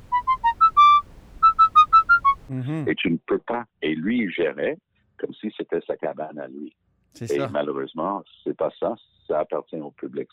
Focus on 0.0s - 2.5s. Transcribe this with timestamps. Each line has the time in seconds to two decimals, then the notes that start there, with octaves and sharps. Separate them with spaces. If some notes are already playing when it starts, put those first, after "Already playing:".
0.12 B5
0.27 C6
0.44 A#5
0.61 E6
0.77 D6
1.43 E6
1.59 E6
1.76 D#6
1.93 E6
2.09 F6
2.25 C#6